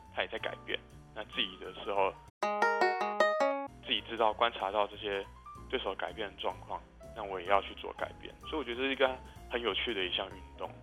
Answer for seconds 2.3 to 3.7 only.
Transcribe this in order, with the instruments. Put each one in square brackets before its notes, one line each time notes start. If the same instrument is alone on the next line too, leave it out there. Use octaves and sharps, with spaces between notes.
[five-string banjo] G#3
A#4
F#4
G#3
D#5
C#4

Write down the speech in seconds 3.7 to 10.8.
自己知道观察到这些对手改变的状况，那我也要去做改变。所以我觉得这是一个很有趣的一项运动。